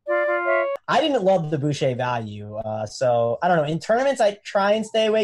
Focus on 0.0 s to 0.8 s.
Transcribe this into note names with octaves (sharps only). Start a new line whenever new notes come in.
F4 D5
F4
C#5 E5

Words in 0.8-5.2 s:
I didn't love the Boucher value, uh, so I don't know. In tournaments, I try and stay away.